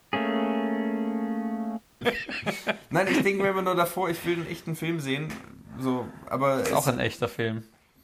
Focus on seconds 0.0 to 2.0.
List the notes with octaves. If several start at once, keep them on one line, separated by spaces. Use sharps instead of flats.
A3 A#3 C#4 G#4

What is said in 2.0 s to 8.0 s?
Nein, ich denke mir immer nur davor, ich will einen echten Film sehen. So, aber ist auch ein echter Film.